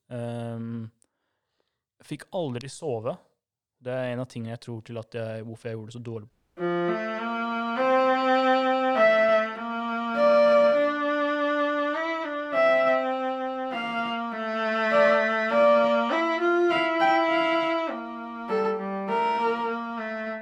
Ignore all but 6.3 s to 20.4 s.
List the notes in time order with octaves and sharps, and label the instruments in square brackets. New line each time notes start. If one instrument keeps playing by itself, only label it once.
[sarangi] F3
A3
A#3
[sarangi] C4 [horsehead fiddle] C5
[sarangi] A3 [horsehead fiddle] E5
[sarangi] A#3
[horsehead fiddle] D5
[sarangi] D4
E4
D4
[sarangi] C4 [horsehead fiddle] E5
[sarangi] A#3 [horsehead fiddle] F5
[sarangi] A3
[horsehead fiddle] D5
[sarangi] A#3 [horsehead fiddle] D5
[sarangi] E4
F4
[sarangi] E4 [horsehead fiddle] F5
[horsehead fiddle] G5
F5
[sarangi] A#3
[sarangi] G3 [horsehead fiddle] A4
[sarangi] G3
[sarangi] A3 [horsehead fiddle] A#4
[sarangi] A#3
A#3
A3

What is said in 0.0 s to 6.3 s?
Um, fikk aldri sove. Det er en av tingene jeg tror til jeg, hvorfor jeg gjorde det så dårlig